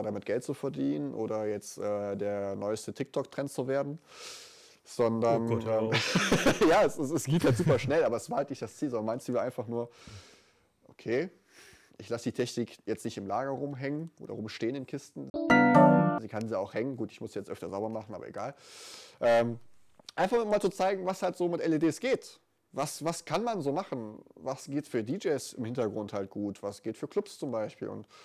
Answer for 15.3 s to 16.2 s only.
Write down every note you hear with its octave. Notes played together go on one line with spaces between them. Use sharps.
D4 E4
C#3 G3 B3 D4 F5 A#5 B6
D#3 F#3 D4 B4 C#5 E5
F3